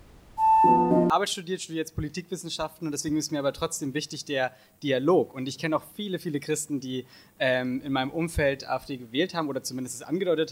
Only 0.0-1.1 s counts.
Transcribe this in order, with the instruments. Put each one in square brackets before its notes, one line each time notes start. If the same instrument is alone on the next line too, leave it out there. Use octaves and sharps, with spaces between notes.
[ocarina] A5
[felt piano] F3 B3
[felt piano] F3 F4 [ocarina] D#5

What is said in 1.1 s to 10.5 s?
Arbeit studiert, studiere jetzt Politikwissenschaften und deswegen ist mir aber trotzdem wichtig der Dialog. Und ich kenne auch viele, viele Christen, die ähm, in meinem Umfeld AfD gewählt haben oder zumindest es angedeutet